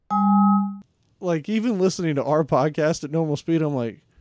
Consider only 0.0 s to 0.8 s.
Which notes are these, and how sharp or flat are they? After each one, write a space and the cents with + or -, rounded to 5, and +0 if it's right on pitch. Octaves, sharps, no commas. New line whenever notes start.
G3 +25 G#5 +0 D#6 +40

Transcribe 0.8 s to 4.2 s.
like even listening to our podcast at normal speed, I'm like,